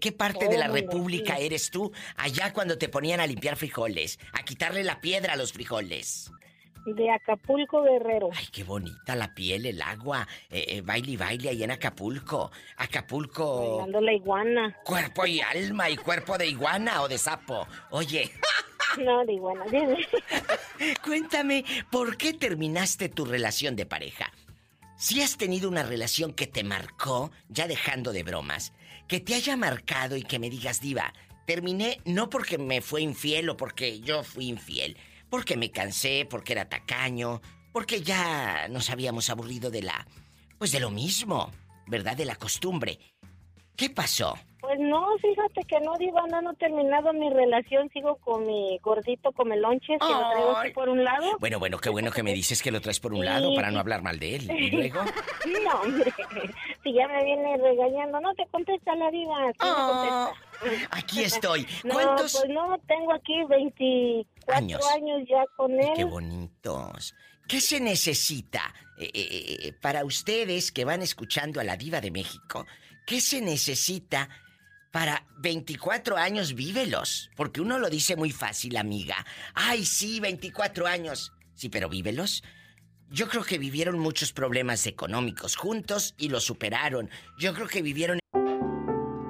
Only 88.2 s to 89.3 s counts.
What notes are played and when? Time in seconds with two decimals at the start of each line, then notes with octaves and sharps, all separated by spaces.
88.34 C4 G4
88.61 D2
88.88 C3 A4